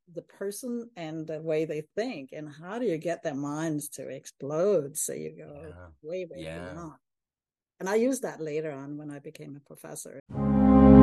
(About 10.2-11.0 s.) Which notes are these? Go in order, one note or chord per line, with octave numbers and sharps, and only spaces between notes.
C#2 C#3 G#3 C4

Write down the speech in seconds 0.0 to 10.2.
the person and the way they think. And how do you get their minds to explode? So you go yeah. way, way yeah. beyond. And I used that later on when I became a professor.